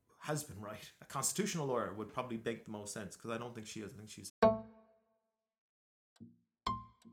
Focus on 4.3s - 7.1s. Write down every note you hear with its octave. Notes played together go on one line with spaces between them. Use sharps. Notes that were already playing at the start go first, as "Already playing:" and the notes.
A3
C6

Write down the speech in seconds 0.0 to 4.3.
has been right. A constitutional lawyer would probably make the most sense because I don't think she is. I think she's